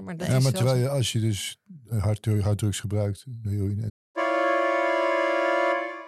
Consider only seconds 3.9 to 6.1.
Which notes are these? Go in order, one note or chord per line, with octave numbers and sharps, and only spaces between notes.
E4 F4 C#5 D5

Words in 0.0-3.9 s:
Maar dat Ja, is maar terwijl je, als je dus hard, harddrugs gebruikt, heroïne, en